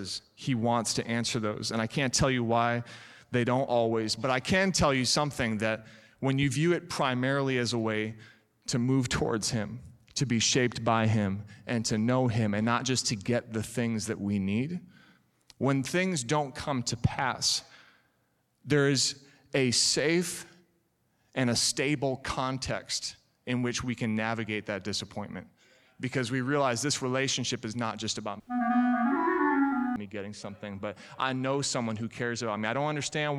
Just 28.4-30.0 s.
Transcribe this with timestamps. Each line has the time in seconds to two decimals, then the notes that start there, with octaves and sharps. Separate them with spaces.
28.49 B3
28.60 A#3
28.70 B3
28.94 A#3
29.05 C#4
29.12 F#4
29.16 E4
29.27 F#4
29.38 D4
29.50 C#4
29.61 C#4
29.72 B3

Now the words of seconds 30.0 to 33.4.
me getting something, but I know someone who cares about me. I don't understand